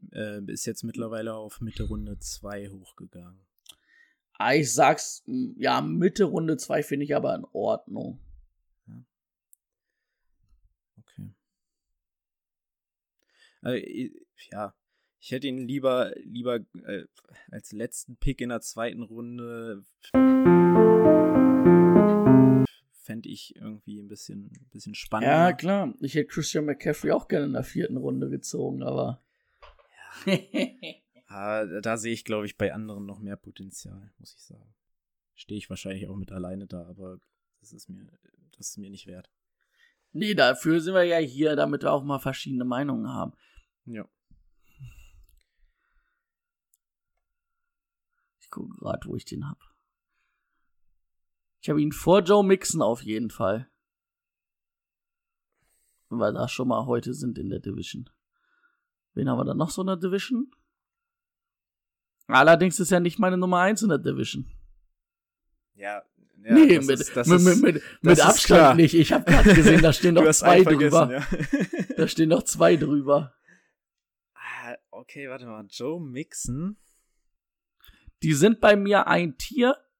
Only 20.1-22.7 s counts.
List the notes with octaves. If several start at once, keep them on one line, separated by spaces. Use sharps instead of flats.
C4
F3
A3
D#4
C4
F3
G#3
C3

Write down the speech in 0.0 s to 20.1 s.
Ja, äh, ist jetzt mittlerweile auf Mitte Runde 2 hochgegangen. Ah, ich sag's, ja, Mitte Runde 2 finde ich aber in Ordnung. Ja. Okay. Also, ja, ich hätte ihn lieber, lieber äh, als letzten Pick in der zweiten Runde